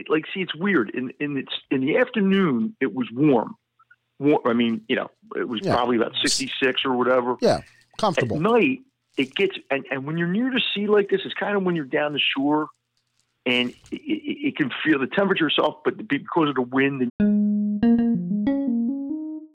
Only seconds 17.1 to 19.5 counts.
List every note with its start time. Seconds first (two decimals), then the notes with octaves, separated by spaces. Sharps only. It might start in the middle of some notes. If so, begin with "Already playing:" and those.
17.20 G#3
17.83 A#3
17.99 A#3
18.15 F3
18.31 G#3
18.47 C#4
18.68 A#3
18.89 C#4
19.10 D#4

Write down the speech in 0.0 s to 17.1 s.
Like, see, it's weird. In in it's in the afternoon, it was warm. I mean, you know, it was yeah. probably about 66 or whatever. Yeah, comfortable. At night, it gets and, and when you're near the sea like this, it's kind of when you're down the shore, and it, it, it can feel the temperature itself, but because of the wind and